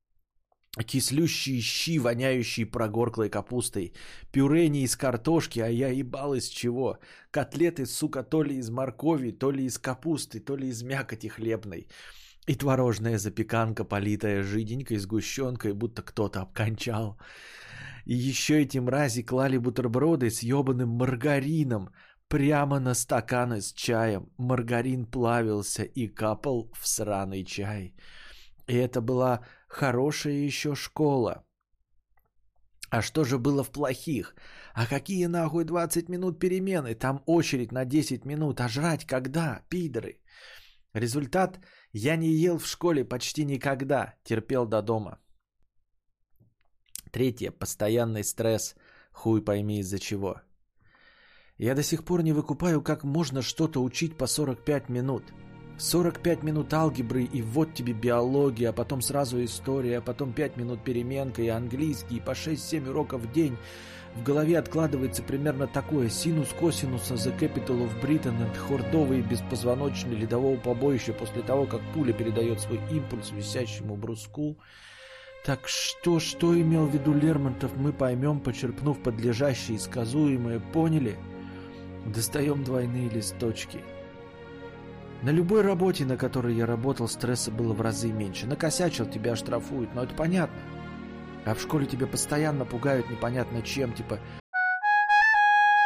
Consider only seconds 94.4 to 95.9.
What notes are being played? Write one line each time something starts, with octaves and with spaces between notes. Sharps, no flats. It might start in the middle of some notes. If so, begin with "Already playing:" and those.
F#5
G#5
G#5
A5
G#5